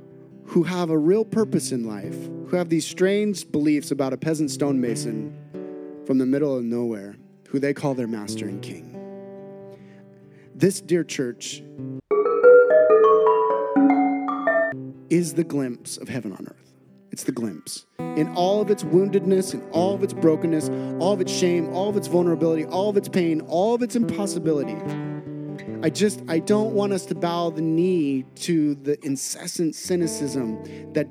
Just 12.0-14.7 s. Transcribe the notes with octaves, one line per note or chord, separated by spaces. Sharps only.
G#4
A#4
B4
D#5
A4
C#6
B5
C#5
C#4
F#5
D6
E5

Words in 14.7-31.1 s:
is the glimpse of heaven on earth. It's the glimpse. In all of its woundedness, in all of its brokenness, all of its shame, all of its vulnerability, all of its pain, all of its impossibility. I just, I don't want us to bow the knee to the incessant cynicism that